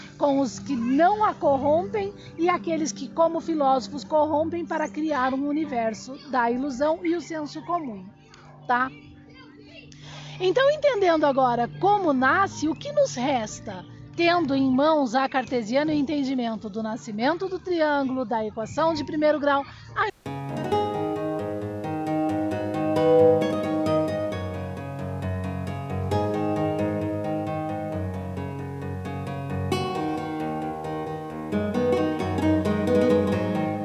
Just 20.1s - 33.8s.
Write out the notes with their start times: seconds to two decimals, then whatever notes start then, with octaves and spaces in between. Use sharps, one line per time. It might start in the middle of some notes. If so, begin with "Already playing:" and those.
20.26 C#3
20.49 D#2
20.57 D#4
20.64 F#4
20.72 G#2 G#4
20.94 D#3
21.16 D#3
21.39 G#2
21.61 G#2
21.84 D#3
22.07 D#3
22.29 G#2
22.51 G#2 F#4
22.74 D#3
22.96 D#3 B4
23.19 G#2
23.41 G#2 C#5
23.53 D#5
23.63 D#3 C#5
23.86 D#3 D#5
24.08 G#2 D#5
24.32 F#2 C#5
24.54 C#3
24.77 C#3
24.99 F#2
25.22 F#2
25.44 C#3
25.67 C#3
25.90 F#2
26.11 G#2 G#4
26.34 D#3
26.56 D#3
26.79 G#2
27.01 G#2
27.24 D#3
27.47 D#3
27.69 G#2
27.92 F#2
28.14 C#3
28.37 C#3
28.59 F#2
28.81 F#2
29.05 C#3
29.27 C#3
29.50 F#2
29.72 D#2 F#4
29.95 D#3
30.17 D#3
30.40 D#2
30.62 D#2
30.84 D#3
31.06 D#3
31.30 D#2
31.52 F#2 G#3
31.74 D#3 B3
31.92 F#4
31.97 D#3 D#4
32.19 F#2 F#4
32.38 C#4
32.42 F#2 D#4
32.65 D#3 G#3
32.87 D#3 B3
32.95 G#3
33.01 B3
33.09 F#2 G#3
33.27 G#3
33.32 G#2 F#3
33.55 D#3